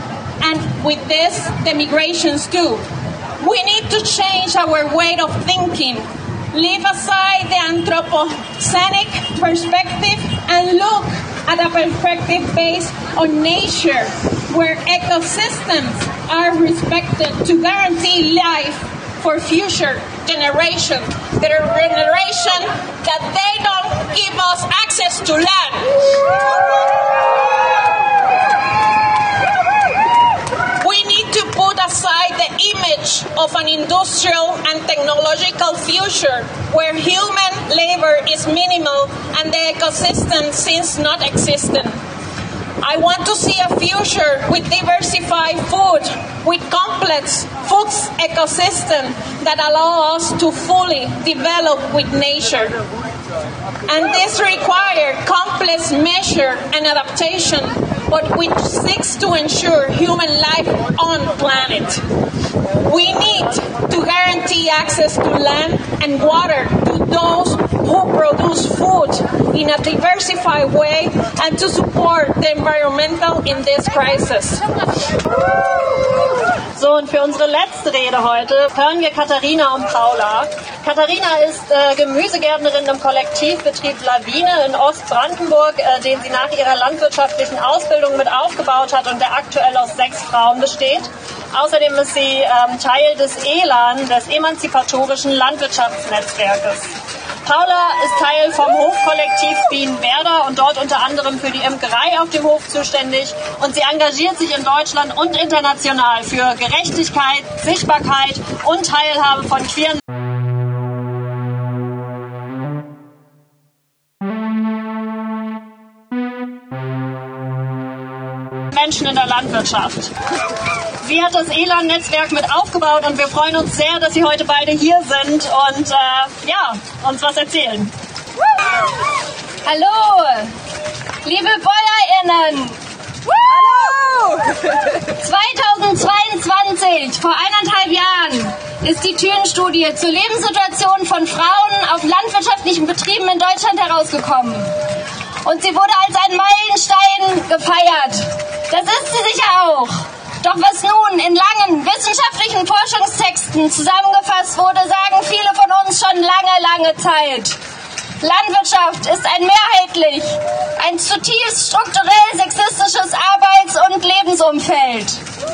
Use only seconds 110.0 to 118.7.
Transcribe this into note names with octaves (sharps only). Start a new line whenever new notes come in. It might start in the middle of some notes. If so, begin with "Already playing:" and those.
B2
C3
D3
G3
A3
B3
C3
C3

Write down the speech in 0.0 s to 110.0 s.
And with this, the migrations too. We need to change our way of thinking, leave aside the anthropocenic perspective, and look at a perspective based on nature, where ecosystems are respected to guarantee life for future generations. The generation that they don't give us access to land. We need to put aside the image of an industrial and technological future where human labor is minimal and the ecosystem seems not existent. I want to see a future with diversified food, with complex food ecosystem that allow us to fully develop with nature. And this requires complex measure and adaptation, but which seeks to ensure human life on planet. We need to guarantee access to land and water to those who produce food in a diversified way and to support the environmental in this crisis. So, und für unsere letzte Rede heute hören wir Katharina und Paula. Katharina ist äh, Gemüsegärtnerin im Kollektivbetrieb Lawine in Ostbrandenburg, äh, den sie nach ihrer landwirtschaftlichen Ausbildung mit aufgebaut hat und der aktuell aus sechs Frauen besteht. Außerdem ist sie ähm, Teil des ELAN, des Emanzipatorischen Landwirtschaftsnetzwerkes. Paula ist Teil vom Hofkollektiv Bienenwerder und dort unter anderem für die Imkerei auf dem Hof zuständig. Und sie engagiert sich in Deutschland und international für Gerechtigkeit, Sichtbarkeit und Teilhabe von queeren